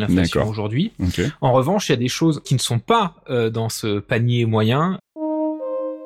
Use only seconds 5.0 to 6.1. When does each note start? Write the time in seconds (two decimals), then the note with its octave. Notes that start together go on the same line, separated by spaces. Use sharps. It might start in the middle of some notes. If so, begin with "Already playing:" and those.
5.17 D#4
5.60 C5